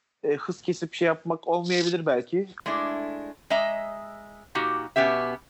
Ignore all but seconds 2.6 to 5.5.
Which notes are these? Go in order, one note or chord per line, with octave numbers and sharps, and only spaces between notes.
G#3 A3 D4 E4
G#3 D#5 E5 A#5
A#2 D#4 F#4 G4
B2 B3 C#4 G4 E5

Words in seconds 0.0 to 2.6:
e, hız kesip şey yapmak olmayabilir belki.